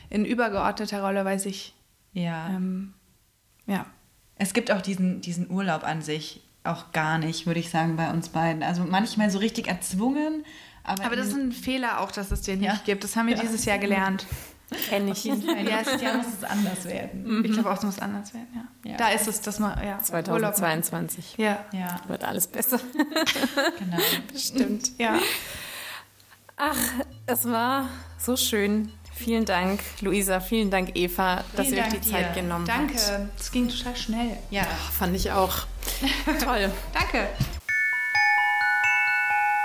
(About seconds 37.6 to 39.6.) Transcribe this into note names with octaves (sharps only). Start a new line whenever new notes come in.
F#6 A6 C#7
B5
G#5 A6 C#7
B5
F#6
B5 C#7 E7
F#6
G#5